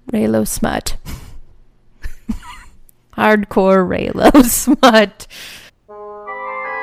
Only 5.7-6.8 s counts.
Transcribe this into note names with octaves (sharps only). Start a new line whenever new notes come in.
G#3
C4 B5 D6
A5 C6
D3 G#5 B5